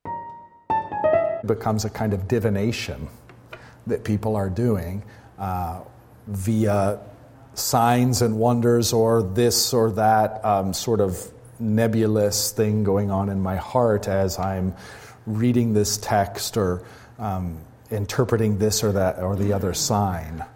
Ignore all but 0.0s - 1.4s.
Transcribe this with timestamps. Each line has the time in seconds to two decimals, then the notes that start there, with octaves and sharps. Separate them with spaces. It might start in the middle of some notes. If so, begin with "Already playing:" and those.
0.05 A#5
0.70 A5
0.92 G#5
1.04 D#5
1.13 E5